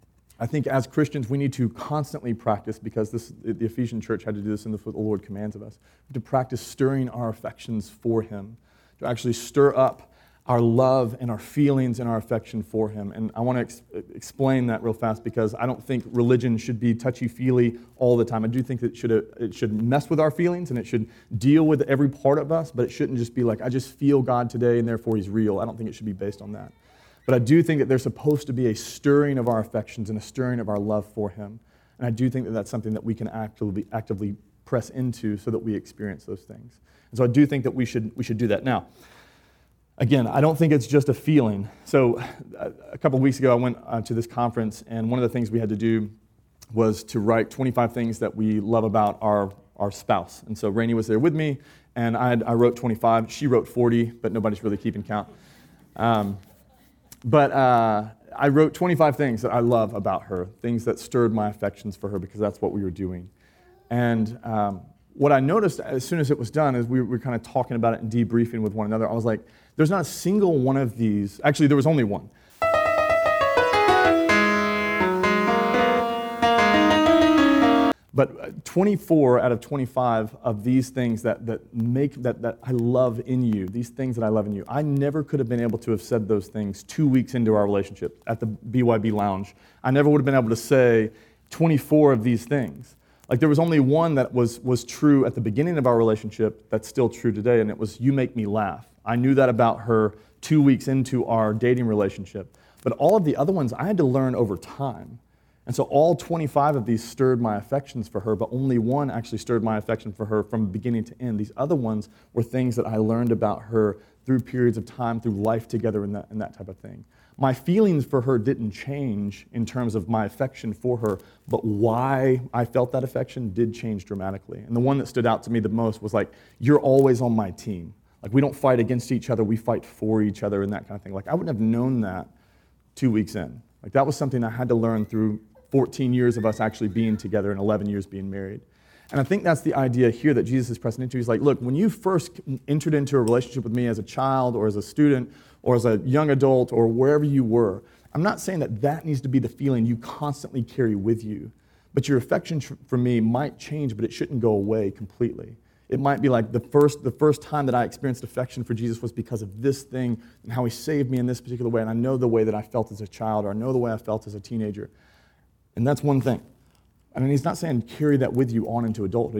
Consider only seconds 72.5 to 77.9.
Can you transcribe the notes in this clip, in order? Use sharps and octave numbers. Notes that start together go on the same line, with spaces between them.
E5
D#5
E5
D#5
E5
D#5
C#5
B4
G#4
F#4
E4
G#3
F#3
G#3
A#3
B3
A#3
A#3
G#3
D#4
D#4
E4
D#4
C#4
A#3